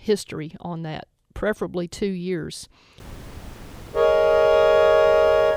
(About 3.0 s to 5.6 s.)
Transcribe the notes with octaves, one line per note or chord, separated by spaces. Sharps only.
G#4 A#4 C#5 D#5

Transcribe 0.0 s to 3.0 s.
history on that, preferably two years